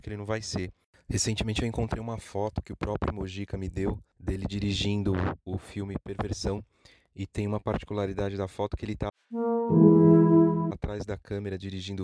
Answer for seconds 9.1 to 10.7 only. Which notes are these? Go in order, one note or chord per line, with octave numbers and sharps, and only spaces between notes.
A#3
E3 G#3 E4